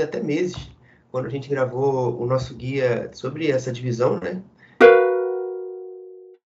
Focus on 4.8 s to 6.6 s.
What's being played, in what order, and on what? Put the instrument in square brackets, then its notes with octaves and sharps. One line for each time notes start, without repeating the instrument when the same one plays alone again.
[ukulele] F#4 A#4 B4 F5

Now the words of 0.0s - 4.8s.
Até meses, quando a gente gravou o nosso guia sobre essa divisão, né?